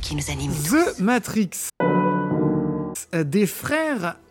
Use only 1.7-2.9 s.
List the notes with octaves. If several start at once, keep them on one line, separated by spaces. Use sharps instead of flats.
F2 D3 F#3 B4
D#2 D3 F#3 A#3